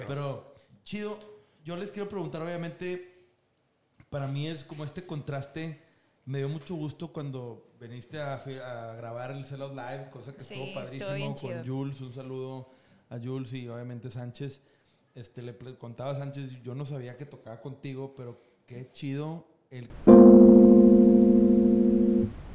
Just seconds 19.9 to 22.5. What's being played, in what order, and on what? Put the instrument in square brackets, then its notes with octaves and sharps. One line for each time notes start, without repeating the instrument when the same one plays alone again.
[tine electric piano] G#3 A#3 B3 F4 A#4 C5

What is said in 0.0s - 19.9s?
Pero, chido, yo les quiero preguntar, obviamente, para mí es como este contraste. Me dio mucho gusto cuando viniste a, a grabar el Sellout Live, cosa que Sí, estuvo padrísimo con. Jules. Un saludo a Jules y obviamente Sánchez. Este, le contaba a Sánchez, yo no sabía que tocaba contigo, pero qué chido el